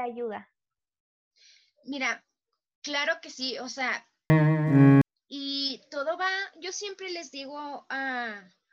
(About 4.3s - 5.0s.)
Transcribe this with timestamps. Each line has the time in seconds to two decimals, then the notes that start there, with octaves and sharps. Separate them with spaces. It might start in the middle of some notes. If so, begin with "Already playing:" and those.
Already playing: D#3
4.70 C#3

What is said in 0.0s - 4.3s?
ayuda. Mira, claro que sí, o sea,